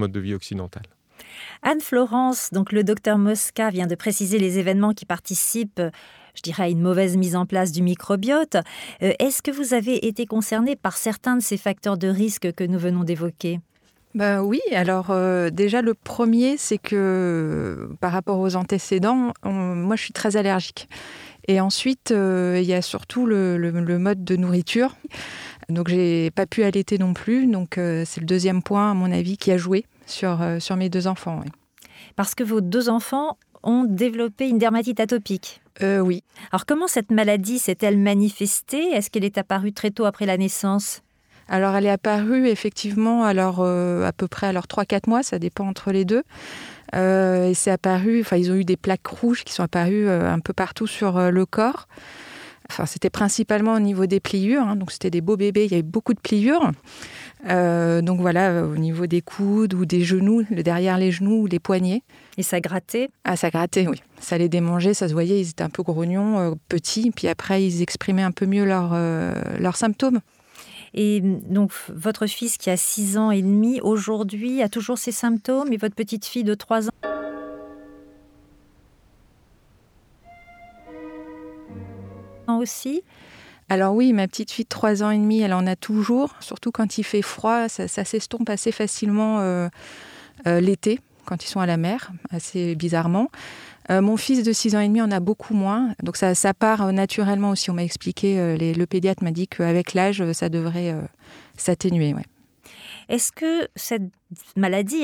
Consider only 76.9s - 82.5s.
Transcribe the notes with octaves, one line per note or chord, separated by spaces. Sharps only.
D4 G#4 B4 C5 D#5
F5
D#4 B4
G2 A#3
C#5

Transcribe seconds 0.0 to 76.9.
mode de vie occidental. Anne-Florence, donc le docteur Mosca vient de préciser les événements qui participent, je dirais, à une mauvaise mise en place du microbiote. Euh, est-ce que vous avez été concerné par certains de ces facteurs de risque que nous venons d'évoquer? Bah oui, alors euh, déjà le premier, c'est que par rapport aux antécédents, moi je suis très allergique. Et ensuite, euh, il y a surtout le, mode de nourriture. Donc j'ai pas pu allaiter non plus. Donc euh, c'est le deuxième point, à mon avis, qui a joué sur, sur mes deux enfants. Parce que vos deux enfants ont développé une dermatite atopique. oui. Alors comment cette maladie s'est-elle manifestée? Est-ce qu'elle est apparue très tôt après la naissance? Alors elle est apparue effectivement alors euh, à peu près alors 3-4 mois, ça dépend entre les deux. Euh, et c'est apparu, enfin ils ont eu des plaques rouges qui sont apparues euh, un peu partout sur le corps. Enfin, c'était principalement au niveau des pliures, hein. donc c'était des beaux bébés, il y avait beaucoup de pliures. donc voilà, au niveau des coudes ou des genoux, le derrière les genoux ou les poignets. Et ça grattait? Ah, ça grattait, oui. Ça les démangeait, ça se voyait, ils étaient un peu grognons, petits, puis après ils exprimaient un peu mieux leurs symptômes. Et donc, votre fils qui a 6 ans et demi, aujourd'hui, a toujours ces symptômes? Et votre petite fille de 3